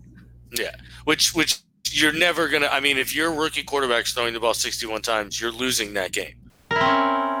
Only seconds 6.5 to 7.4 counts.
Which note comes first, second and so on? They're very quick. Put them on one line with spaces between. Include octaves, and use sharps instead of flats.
A#4 E4 C4 C#4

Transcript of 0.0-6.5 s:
Yeah, which which you're never gonna. I mean, if your rookie quarterback's throwing the ball 61 times, you're losing that game.